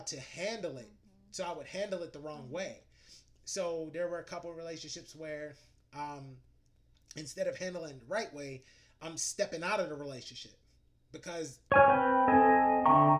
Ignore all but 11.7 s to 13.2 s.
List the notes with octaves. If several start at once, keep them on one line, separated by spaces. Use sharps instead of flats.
C#5 G#5 F6
C4 B4 G5 G6
C4 A4 D#5 G#5
D3 E5 G5 A#5 C#6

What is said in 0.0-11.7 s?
to handle it. So I would handle it the wrong way. So there were a couple of relationships where um, instead of handling the right way, I'm stepping out of the relationship because